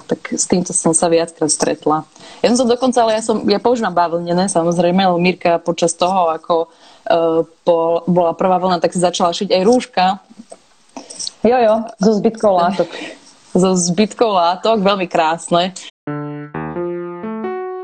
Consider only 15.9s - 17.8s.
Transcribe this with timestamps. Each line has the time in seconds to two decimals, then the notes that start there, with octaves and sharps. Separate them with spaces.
16.07 D3
16.54 D#2
16.76 F3
17.23 A3
17.44 F#4